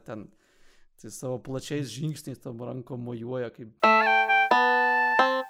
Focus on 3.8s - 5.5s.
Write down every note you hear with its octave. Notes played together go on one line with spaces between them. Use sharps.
A3 E5
A5
G5
G5
B3 A5
C4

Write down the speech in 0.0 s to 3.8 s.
ten. Tai savo plačiais žingsniais tam rankom mojuoja, kaip